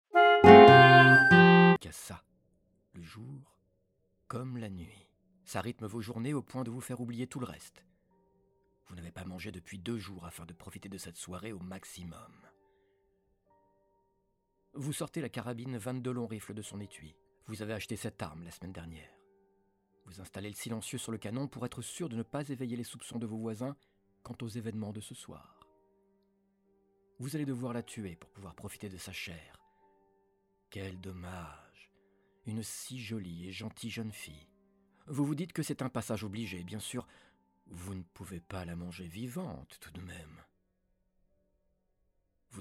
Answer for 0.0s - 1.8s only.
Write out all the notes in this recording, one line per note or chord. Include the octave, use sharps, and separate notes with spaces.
F4 G#4
A3 C4 F4 F#4 G#4
C3 G6
F3 G4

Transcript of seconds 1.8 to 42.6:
qu'à ça, le jour comme la nuit. Ça rythme vos journées au point de vous faire oublier tout le reste. Vous n'avez pas mangé depuis deux jours afin de profiter de cette soirée au maximum. Vous sortez la carabine 22 longs rifles de son étui. Vous avez acheté cette arme la semaine dernière. Vous installez le silencieux sur le canon pour être sûr de ne pas éveiller les soupçons de vos voisins quant aux événements de ce soir. Vous allez devoir la tuer pour pouvoir profiter de sa chair. Quel dommage. Une si jolie et gentille jeune fille. Vous vous dites que c'est un passage obligé, bien sûr. Vous ne pouvez pas la manger vivante tout de même. Vous